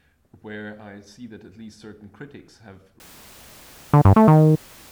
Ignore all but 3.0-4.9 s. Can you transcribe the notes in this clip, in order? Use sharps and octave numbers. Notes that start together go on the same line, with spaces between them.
D3
G2
A3
D#3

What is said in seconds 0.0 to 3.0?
where I see that at least certain critics have